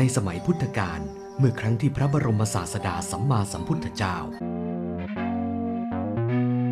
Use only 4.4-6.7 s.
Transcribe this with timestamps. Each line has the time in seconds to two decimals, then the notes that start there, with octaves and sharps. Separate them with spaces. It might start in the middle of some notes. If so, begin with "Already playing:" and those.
Already playing: F2 A#3
4.98 F#3
5.07 G#3
5.16 F#2 A#3
5.91 F#2
6.04 G#2
6.17 A#2
6.29 B2 B3